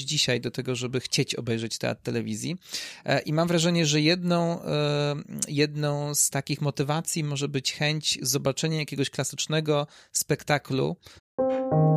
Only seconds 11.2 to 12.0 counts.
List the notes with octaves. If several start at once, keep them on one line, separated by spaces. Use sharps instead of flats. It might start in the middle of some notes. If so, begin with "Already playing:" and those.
C4
D#3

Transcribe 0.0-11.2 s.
dzisiaj do tego, żeby chcieć obejrzeć teatr telewizji. I mam wrażenie, że jedną, jedną z takich motywacji może być chęć zobaczenia jakiegoś klasycznego spektaklu,